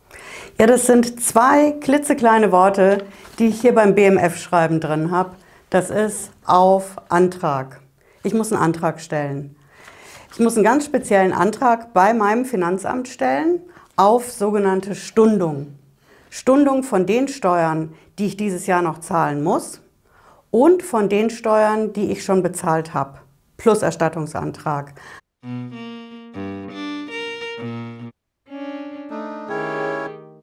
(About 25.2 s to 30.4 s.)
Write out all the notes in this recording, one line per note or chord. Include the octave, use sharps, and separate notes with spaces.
B2
A#3
G2
D4
A#4
A#2
C#4 D4
A3 D4 D#4
D#3 C#4 E4 G4 G#4 C#5 G5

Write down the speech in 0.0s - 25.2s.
Ja, das sind zwei klitzekleine Worte, die ich hier beim BMF-Schreiben drin habe. Das ist auf Antrag. Ich muss einen Antrag stellen. Ich muss einen ganz speziellen Antrag bei meinem Finanzamt stellen auf sogenannte Stundung. Stundung von den Steuern, die ich dieses Jahr noch zahlen muss und von den Steuern, die ich schon bezahlt habe, plus Erstattungsantrag.